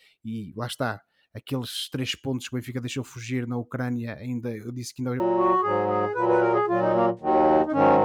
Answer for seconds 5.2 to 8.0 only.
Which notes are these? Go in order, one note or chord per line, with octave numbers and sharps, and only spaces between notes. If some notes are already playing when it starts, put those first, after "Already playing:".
Already playing: A#2 F#3
F#4
G#2 F#3 G#4
G#4
A#2 F#3 B4
B4
A#4
G#4
A#2 F#3 F4
D#4
A#3
D#2 D#3 F#3
D#4
G#2 D#3 F#3 C#4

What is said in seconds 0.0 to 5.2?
e lá está, aqueles três pontos que o Benfica deixou fugir na Ucrânia, ainda eu disse que ainda